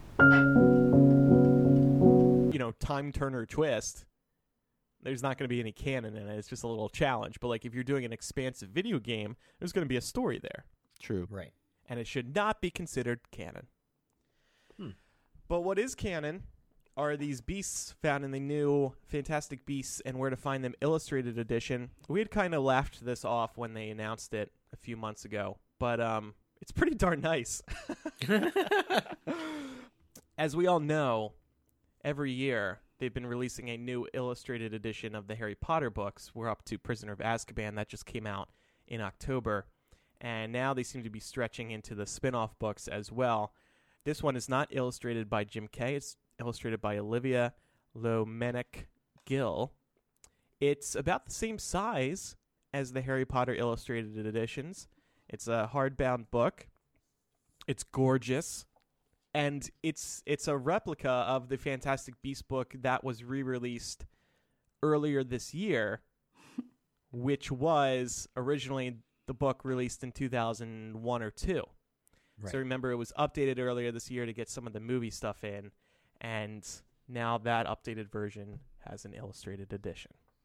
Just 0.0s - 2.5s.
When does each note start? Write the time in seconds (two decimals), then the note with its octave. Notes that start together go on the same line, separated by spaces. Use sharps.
0.19 C#3 F6
0.56 F#3 B3
0.93 C#3
1.28 F#3 B3
1.65 C#3
2.01 F#3 B3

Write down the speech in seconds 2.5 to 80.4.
you know time turner twist, there's not going to be any canon in it. It's just a little challenge. But like if you're doing an expansive video game, there's going to be a story there, True. Right. and it should not be considered canon. Hmm. But what is canon are these beasts found in the new Fantastic Beasts and Where to Find Them Illustrated Edition. We had kind of laughed this off when they announced it a few months ago, but um, it's pretty darn nice. As we all know, every year they've been releasing a new illustrated edition of the Harry Potter books. We're up to Prisoner of Azkaban, that just came out in October. And now they seem to be stretching into the spin off books as well. This one is not illustrated by Jim Kay, it's illustrated by Olivia Lomenech Gill. It's about the same size as the Harry Potter illustrated editions. It's a hardbound book. It's gorgeous. And it's it's a replica of the Fantastic Beast book that was re-released earlier this year, which was originally the book released in 2001 or 2. Right. So remember, it was updated earlier this year to get some of the movie stuff in, and now that updated version has an illustrated edition.